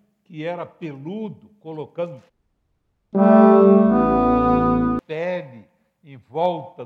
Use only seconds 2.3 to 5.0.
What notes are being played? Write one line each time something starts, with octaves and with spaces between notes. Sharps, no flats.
G3 A3
A1 B3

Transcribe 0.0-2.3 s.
que era peludo, colocando